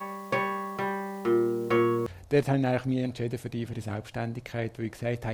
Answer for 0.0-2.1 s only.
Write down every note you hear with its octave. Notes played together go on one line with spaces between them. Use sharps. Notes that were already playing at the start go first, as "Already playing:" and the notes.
Already playing: G3 C#5
G3 C#5
G3
A#2
A#2 C#5